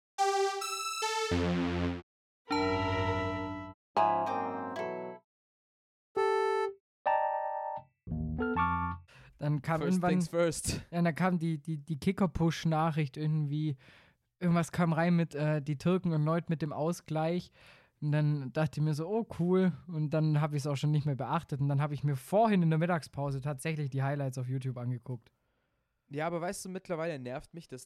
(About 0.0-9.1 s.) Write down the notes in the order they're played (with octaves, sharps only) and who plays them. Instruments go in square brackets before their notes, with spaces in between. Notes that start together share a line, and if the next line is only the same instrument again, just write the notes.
[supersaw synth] G4
E6
A4
F2
[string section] G#1 F#2 A#4 [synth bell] D4 A5 [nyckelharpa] E5 B5
[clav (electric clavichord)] G#2 [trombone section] F3 C#4 [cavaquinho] E4 E5 D#6 [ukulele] G#5
[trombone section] F#2 A#3 C4 [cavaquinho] D#5 G5 D6
[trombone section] B2 E3 F#3 [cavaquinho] E4 A4
[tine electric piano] G4 [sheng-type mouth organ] A4
[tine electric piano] D5 D#5 G5 A5 A#5
A1 D#2
B3 A4 F6
F2 A5 C#6 D6 F6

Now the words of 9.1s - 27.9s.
dann kam first irgendwann. Things first. Ja, dann kam die, die, die Kicker-Push-Nachricht irgendwie. Irgendwas kam rein mit äh, die Türken erneut mit dem Ausgleich. Und dann dachte ich mir so, oh cool. Und dann habe ich es auch schon nicht mehr beachtet. Und dann habe ich mir vorhin in der Mittagspause tatsächlich die Highlights auf YouTube angeguckt. Ja, aber weißt du, mittlerweile nervt mich das.